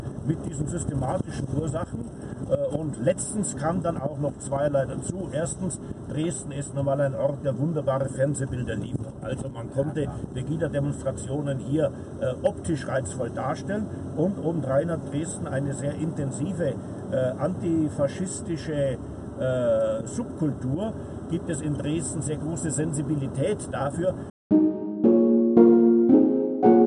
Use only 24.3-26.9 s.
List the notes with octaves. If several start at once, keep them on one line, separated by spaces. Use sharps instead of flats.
G#3 D#4 F#4
A#3 F4 G#4 C#5
A#3 F4 A#4 F5
C4 D#4 G#4
A#3 F4 G#4 C#5 F#5